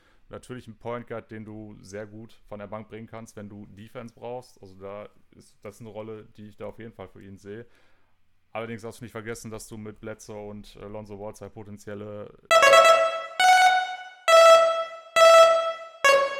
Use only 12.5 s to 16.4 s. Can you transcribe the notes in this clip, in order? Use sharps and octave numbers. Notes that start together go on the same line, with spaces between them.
E5
C#5
E5
E5
F#5
E5
E5
C#5